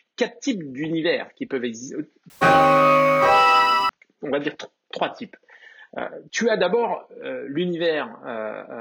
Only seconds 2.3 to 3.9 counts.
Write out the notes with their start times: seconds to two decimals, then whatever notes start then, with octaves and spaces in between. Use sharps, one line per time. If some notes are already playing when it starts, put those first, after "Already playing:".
2.41 C3 D#3 C4 C#5 D#5 F#5 G5
3.22 G4 B4 D#5 G5 B5 E6